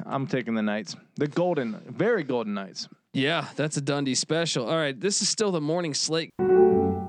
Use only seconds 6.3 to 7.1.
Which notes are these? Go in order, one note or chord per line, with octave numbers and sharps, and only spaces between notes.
F#3 F#4
F#4
A3 G4
F#2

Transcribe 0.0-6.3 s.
I'm taking the Knights. The Golden, very Golden Knights. Yeah, that's a Dundee special. All right, this is still the morning slate,